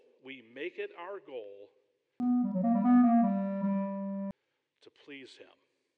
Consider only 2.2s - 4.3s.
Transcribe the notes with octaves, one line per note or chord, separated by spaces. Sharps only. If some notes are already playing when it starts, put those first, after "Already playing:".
Already playing: B3
G3
F#3
A#3
G3
B3
A#3
G3
G3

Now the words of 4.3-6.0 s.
to please Him.